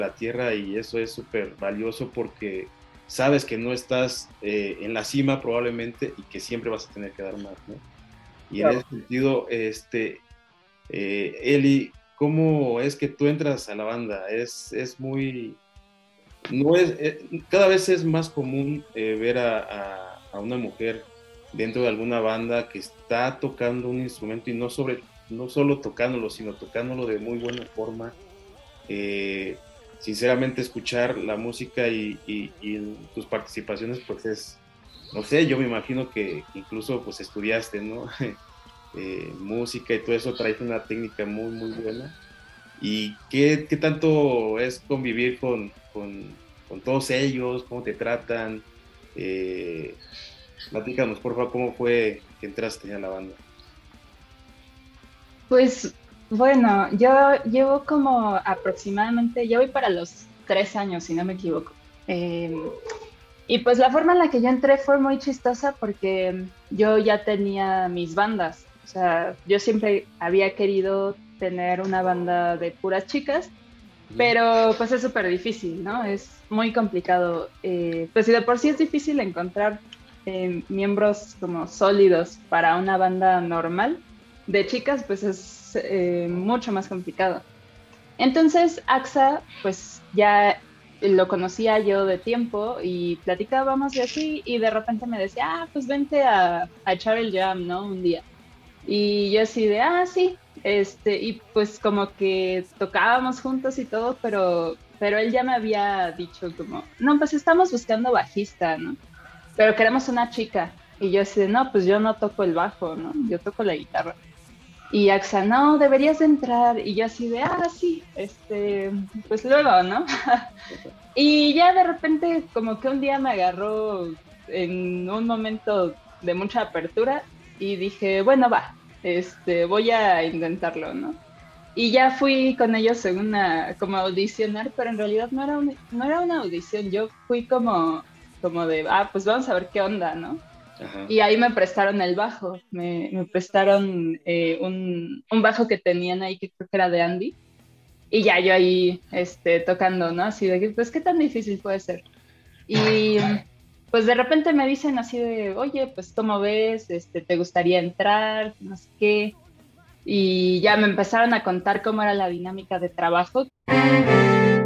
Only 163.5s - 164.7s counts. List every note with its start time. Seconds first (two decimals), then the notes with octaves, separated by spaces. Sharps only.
163.69 C#3 C4
164.06 C3 G3 A#3 A4